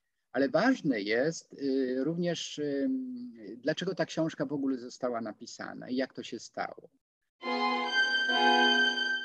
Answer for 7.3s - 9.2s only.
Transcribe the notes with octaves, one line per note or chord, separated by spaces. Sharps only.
B3 F4 G#4 C6
G6
B3 F4 G#4 G6